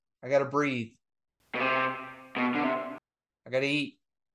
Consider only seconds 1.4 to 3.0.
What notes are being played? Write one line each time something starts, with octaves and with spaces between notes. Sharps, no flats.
B2
C3
B2
D3
C3